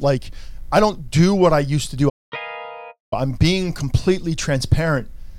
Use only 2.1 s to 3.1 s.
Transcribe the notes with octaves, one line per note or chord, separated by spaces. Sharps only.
A#4 B4 D#5 F5 G#5